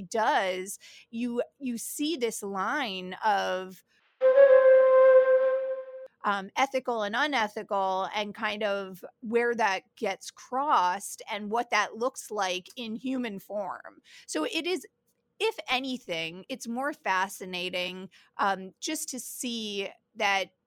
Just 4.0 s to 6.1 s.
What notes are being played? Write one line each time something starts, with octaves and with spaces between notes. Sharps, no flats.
C5
C#5
C5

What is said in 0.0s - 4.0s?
does you you see this line of